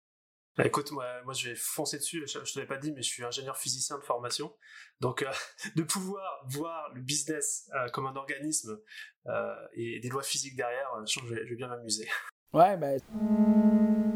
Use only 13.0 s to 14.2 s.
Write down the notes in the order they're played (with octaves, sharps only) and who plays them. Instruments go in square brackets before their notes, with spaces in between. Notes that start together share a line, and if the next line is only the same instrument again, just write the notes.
[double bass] G#3 A3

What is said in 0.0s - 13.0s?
Bah, écoute, moi, moi, je vais foncer dessus. Je, ne te l'ai pas dit, mais je suis ingénieur physicien de formation. Donc, euh, de pouvoir voir le business euh, comme un organisme euh, et des lois physiques derrière, je, je, vais, je vais, bien m'amuser. Ouais, ben,